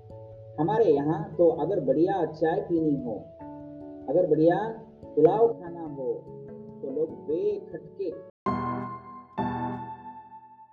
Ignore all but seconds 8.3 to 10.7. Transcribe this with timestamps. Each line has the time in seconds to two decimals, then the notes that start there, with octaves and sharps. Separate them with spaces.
8.46 E2 B2 G3 C6
9.38 E2 B2 G3 A5